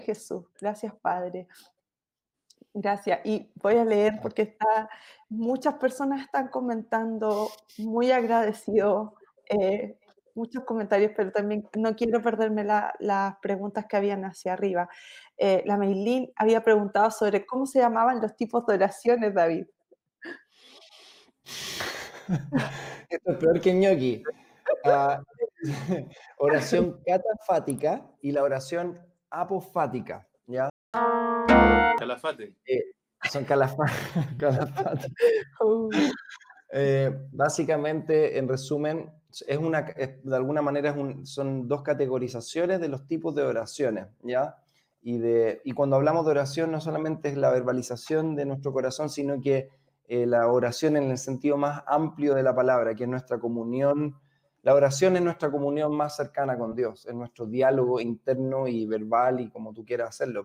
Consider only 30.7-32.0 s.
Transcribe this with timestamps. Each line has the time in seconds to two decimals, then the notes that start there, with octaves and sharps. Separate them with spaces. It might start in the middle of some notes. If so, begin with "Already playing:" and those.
30.94 A3 A#3
31.49 C#2 A#3 C4 D#4 A4 A#4 F5 F#5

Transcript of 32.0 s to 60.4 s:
Calafate. Son calafa- calafáticas. Uh, Eh, básicamente, en resumen, es una, es- de alguna manera es un- son dos categorizaciones de los tipos de oraciones, ¿ya? Y, de, y cuando hablamos de oración, no solamente es la verbalización de nuestro corazón, sino que eh, la oración en el sentido más amplio de la palabra, que es nuestra comunión. La oración es nuestra comunión más cercana con Dios, es nuestro diálogo interno y verbal y como tú quieras hacerlo,